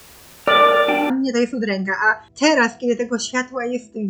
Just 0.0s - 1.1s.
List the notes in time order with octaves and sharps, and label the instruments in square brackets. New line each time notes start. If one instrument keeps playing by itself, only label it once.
[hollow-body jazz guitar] A#4 [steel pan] D5
[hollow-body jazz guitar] D4 F#4 G5